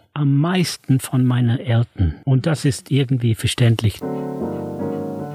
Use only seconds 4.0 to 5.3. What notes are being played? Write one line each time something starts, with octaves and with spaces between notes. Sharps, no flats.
D3 F#3 A3 C4
G2 D3 F3 A#3 D#4
G#2 D#3 F#3 A#3 C#4
D3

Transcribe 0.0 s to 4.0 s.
am meisten von meinen Eltern. Und das ist irgendwie verständlich.